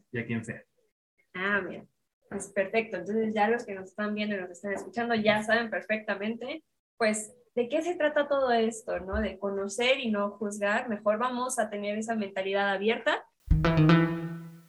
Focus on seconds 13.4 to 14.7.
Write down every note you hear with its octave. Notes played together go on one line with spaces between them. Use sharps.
D#3
E3
D#3
E3